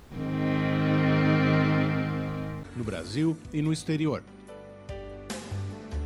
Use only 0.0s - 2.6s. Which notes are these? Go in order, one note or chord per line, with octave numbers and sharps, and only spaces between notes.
G#2 D#3 C4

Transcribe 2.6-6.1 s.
no Brasil e no exterior.